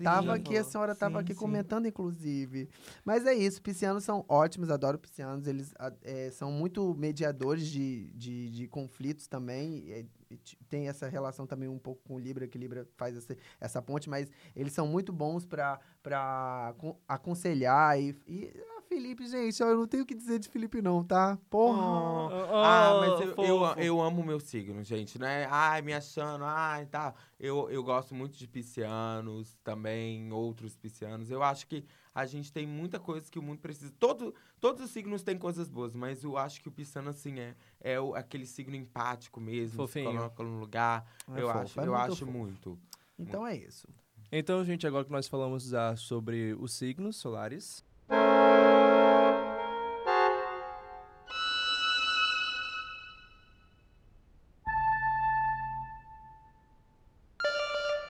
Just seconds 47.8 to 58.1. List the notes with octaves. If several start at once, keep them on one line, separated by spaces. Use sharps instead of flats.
A3 C#4 A#4 C5 G#5
A#4
F#4 G#4 C5 A5 F6
E6 F#6
F1 A5
D5 F6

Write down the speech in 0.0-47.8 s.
Sim, tava aqui, falou. a senhora tava sim, aqui sim. comentando, inclusive. Mas é isso, piscianos são ótimos, adoro piscianos. Eles é, são muito mediadores de, de, de conflitos também. É, tem essa relação também um pouco com o Libra, que Libra faz essa, essa ponte, mas eles são muito bons para aconselhar e, e Felipe, gente, eu não tenho o que dizer de Felipe, não, tá? Porra! Oh, oh, ah, mas eu, eu, eu, amo o meu signo, gente, né? Ai, me achando, ai, tá. Eu, eu gosto muito de piscianos, também outros piscianos. Eu acho que a gente tem muita coisa que o mundo precisa. Todo, todos os signos têm coisas boas, mas eu acho que o pisciano, assim, é, é o, aquele signo empático mesmo. Fofinho. Se coloca no lugar. É eu fofo, acho, é eu acho fofo. muito. Então é isso. Então, gente, agora que nós falamos ah, sobre os signos solares.